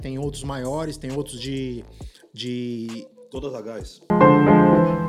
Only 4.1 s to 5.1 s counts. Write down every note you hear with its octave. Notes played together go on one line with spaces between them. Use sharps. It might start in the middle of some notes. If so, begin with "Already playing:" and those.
Already playing: F3 G#3
D3 C5 C6
F3 G#3
E3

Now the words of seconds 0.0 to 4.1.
Tem outros maiores, tem outros de, de Todas a gás.